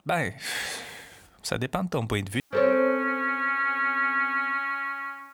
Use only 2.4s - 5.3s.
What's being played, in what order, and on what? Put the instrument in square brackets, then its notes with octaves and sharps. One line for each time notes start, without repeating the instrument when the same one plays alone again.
[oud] C4 A4 C#5 [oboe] C#4